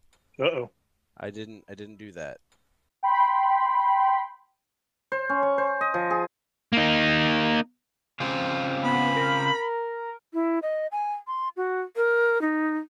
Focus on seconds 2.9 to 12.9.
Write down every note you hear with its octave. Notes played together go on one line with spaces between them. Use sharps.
G5 B5 C6
C5
C#4
C#6
C5
D#5
F3
G#4
A#3 D#4
C#3 C4 F4
B3 B5
A#4
E4
D#5
G#5
C6
F#4
A#4
D#4